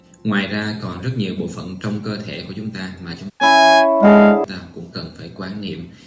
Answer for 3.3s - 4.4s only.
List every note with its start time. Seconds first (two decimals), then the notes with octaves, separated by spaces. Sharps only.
3.41 C#4 E4 G#5
4.03 D3 G#3 G#4 F5 A5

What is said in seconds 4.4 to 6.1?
ta cũng cần phải quán niệm